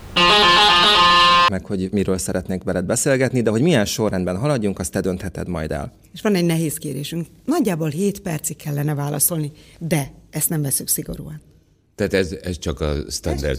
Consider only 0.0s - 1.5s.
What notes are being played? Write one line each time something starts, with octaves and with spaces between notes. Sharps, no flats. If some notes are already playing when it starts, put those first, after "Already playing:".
F3
G#3
F3
G#3
F3
G#3
F3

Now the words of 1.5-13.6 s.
meg, hogy miről szeretnék veled beszélgetni, de hogy milyen sorrendben haladjunk, azt te döntheted majd el. És van egy nehéz kérésünk. Nagyjából 7 percig kellene válaszolni, de ezt nem veszük szigorúan. Tehát ez, ez csak a standard